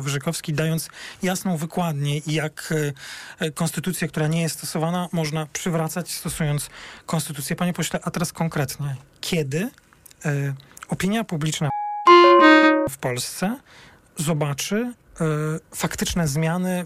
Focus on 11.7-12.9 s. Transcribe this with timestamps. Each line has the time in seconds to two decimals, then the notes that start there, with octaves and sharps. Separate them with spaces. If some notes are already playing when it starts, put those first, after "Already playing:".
Already playing: G#5
12.07 F4 C6
12.24 C#5
12.41 D#4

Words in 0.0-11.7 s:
Wyżykowski, dając jasną wykładnię, jak konstytucję, która nie jest stosowana, można przywracać stosując konstytucję. Panie pośle, a teraz konkretnie, kiedy opinia publiczna